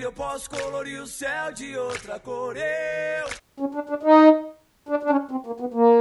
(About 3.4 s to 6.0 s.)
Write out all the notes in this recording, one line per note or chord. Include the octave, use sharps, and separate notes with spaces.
C#4
D4
D4
D#4
D4
D4
C#4
C4
A#3
B3
A#3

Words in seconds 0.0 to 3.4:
eu posso colorir o céu de outra cor. Eu